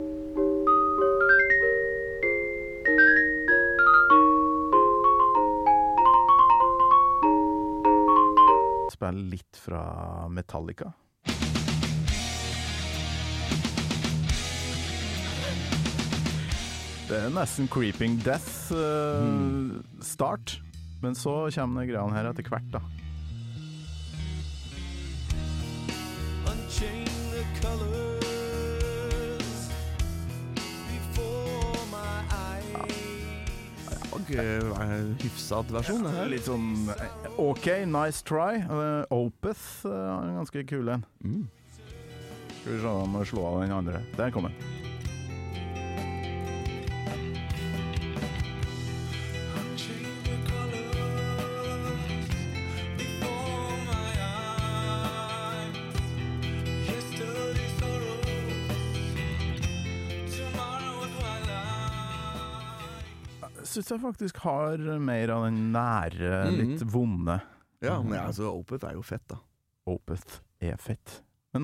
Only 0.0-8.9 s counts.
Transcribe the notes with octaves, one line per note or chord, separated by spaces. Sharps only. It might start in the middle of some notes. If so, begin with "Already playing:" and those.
Already playing: D#4 G4 C#5
D#4 G4 C#5
D#6
G4 C#5
F6
G6
C7
A#6
G4 A#4 C#5
F4 G#4 C5 C7
D#4 A#4 C#5 A#6
G6
G#6
A#6
F4 A#4 C#5 G#6
F6
D#6
F6
D#4 A#4 C#5 C#6
F4 G#4 C5 C6
C#6
C6
D#4 G#4 C5 A#5
G#5
F4 C5 A#5 C6
A#5
C#6
C6
A#5
F4 C5 C6
C6
C#6
D#4 G#4 C#5 A#5
D#4 G#4 C5 A#5
C#6
C6
C6
G4 A#4 C#5 A#5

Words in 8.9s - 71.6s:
spille litt fra Metallica. Det er nesten Creeping Death-start. Men så kommer greiene her etter hvert, da. Unchain the colors before my eyes. Eh, hyfsat versjon, det her. Litt sånn eh, OK, nice try. Uh, Opeth uh, er en ganske kul en. Mm. Skal vi se om vi må slå av den andre. Der kom den. Syns jeg faktisk har mer av den nære, Mhm. litt vonde. Ja, men altså, Opeth er jo fett, da. Opeth er fett. Men